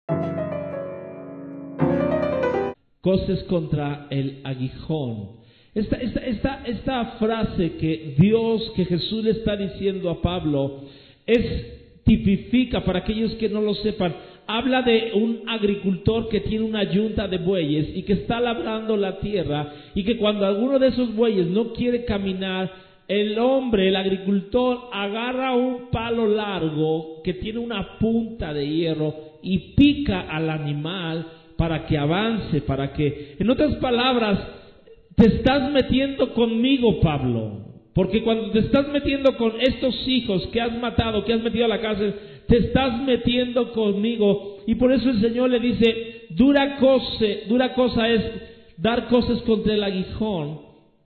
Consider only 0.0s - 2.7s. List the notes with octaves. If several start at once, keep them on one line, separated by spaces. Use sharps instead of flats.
F#2 C#3 E3 E5
E5
D#5
D5
C#5
E2 C#3 F3 C5
C#5
D5
D#5
D5
C5
B4
G4